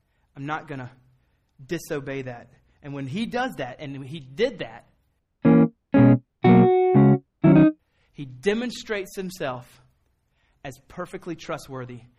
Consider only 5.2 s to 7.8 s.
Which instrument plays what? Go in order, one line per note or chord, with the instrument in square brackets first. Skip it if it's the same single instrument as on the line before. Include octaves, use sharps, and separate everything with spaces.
[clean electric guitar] E3 A#3 C#4
B2 G#3 C#4
B2 F#3 A#3 F#4
C#3 G#3 C#4
D#3 F#3 A#3 C#4 E4
D#4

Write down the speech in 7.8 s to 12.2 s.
he demonstrates himself as perfectly trustworthy